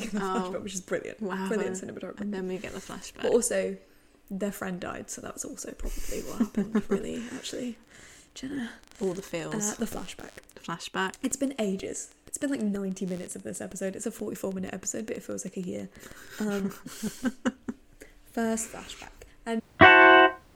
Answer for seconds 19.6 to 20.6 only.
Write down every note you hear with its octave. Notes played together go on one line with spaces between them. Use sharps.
E4 F#4 C5 F#5 A5